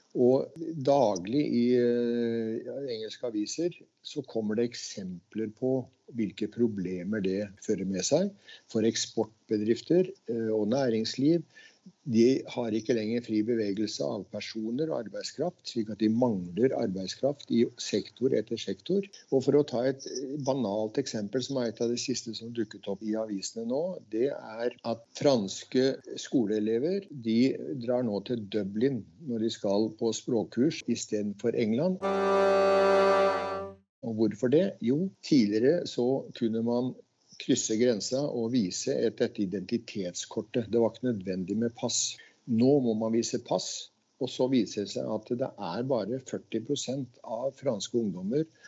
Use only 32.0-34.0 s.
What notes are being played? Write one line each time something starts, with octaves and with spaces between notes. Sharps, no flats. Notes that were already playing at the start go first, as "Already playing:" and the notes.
F#2 G3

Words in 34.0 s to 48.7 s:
Og hvorfor det? Jo, tidligere så kunne man krysse grensa og vise et, dette identitetskortet. Det var ikke nødvendig med pass. Nå må man vise pass. Og så viser det seg at det er bare 40% av franske ungdommer,